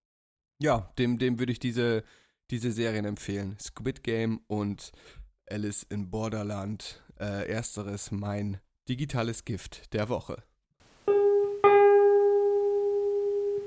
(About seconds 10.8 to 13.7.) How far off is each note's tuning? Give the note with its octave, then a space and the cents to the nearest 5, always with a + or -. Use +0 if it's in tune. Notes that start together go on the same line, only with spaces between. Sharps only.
G#4 -40
G#4 -40